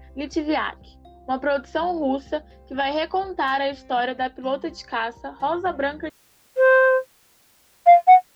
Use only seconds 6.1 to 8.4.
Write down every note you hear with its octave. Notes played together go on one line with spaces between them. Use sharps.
C5
F5
F#5